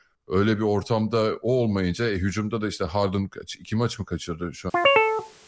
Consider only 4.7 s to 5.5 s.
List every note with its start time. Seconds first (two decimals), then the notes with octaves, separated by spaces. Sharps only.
4.74 F4
4.85 C#5
4.96 A4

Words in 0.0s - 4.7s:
Öyle bir ortamda o olmayınca e, hücumda da işte Harden iki maç mı kaçırdı şu